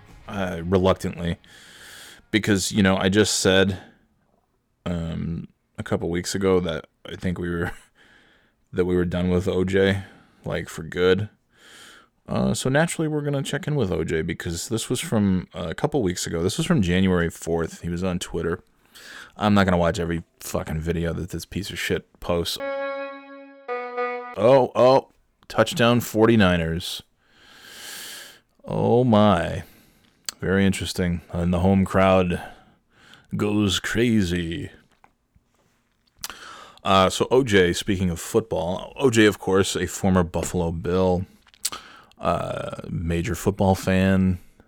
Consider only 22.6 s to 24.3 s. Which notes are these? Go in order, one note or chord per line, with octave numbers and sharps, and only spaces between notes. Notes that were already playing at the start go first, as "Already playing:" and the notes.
Already playing: C#4
B3
B3